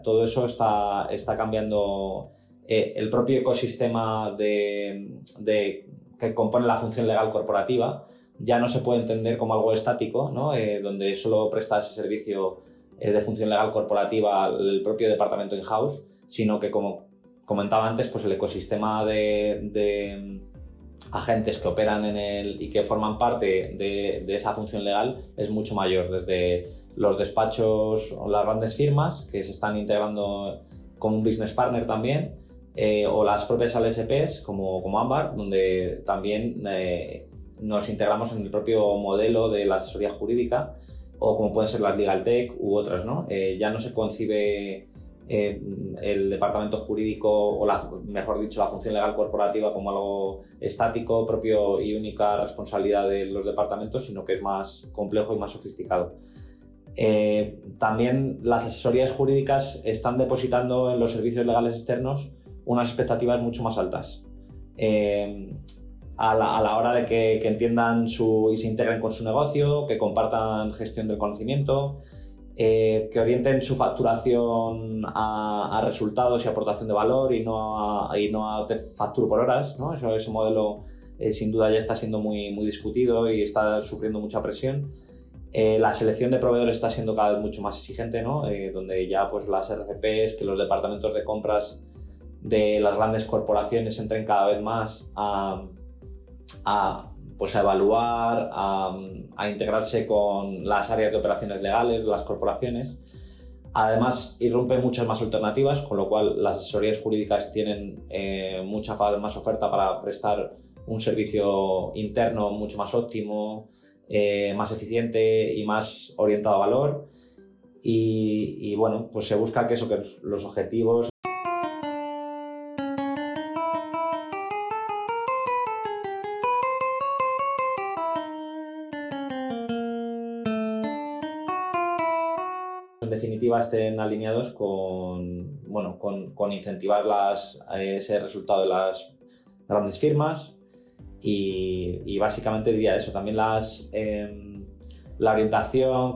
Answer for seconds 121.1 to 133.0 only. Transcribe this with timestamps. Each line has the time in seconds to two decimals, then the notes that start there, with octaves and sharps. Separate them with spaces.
121.25 F#4
121.45 F4
121.63 D#4
121.83 D4
122.78 C#4
122.98 C#4
123.17 D4
123.36 D#4
123.56 E4
123.75 D#4
123.94 E4
124.13 D#4
124.33 G4
124.51 G#4
124.71 A4
124.89 G#4
125.09 A#4
125.28 C5
125.47 B4
125.67 A4
125.85 G#4
126.04 G4
126.24 G#4
126.44 B4
126.63 C5
126.81 C5
127.01 C#5
127.20 C5
127.39 C#5
127.59 C5
127.78 G4
127.97 E4
128.16 D#4
128.93 D4
129.12 C#4
129.30 C4
129.50 A#3
129.69 A#3
130.46 A3
130.84 D4
131.23 D#4
131.48 F#4
131.74 F4
131.99 E4
132.38 F#4